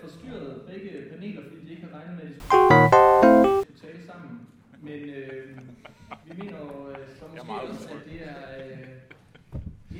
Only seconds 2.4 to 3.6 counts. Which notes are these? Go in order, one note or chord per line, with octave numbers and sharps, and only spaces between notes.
F#4 G#4 G5 C6
A#2 D#3 C#5 F#5 B5 B6
G4 C5 D#5 F#5 A5 C6
A3 C4 E4 C5 F5
G4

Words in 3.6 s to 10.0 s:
skulle tale sammen. Men øh, vi mener jo øh, så måske også, at det er øh,